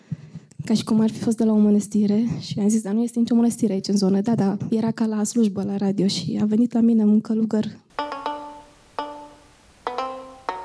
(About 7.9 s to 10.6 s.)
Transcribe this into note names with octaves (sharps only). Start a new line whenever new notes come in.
D4
C#4
D4
D4
B3
C4
F#3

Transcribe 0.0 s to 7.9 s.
ca și cum ar fi fost de la o mănăstire. Și am zis, dar nu este nicio mănăstire aici în zonă. Da, da, era ca la slujbă la radio și a venit la mine un călugăr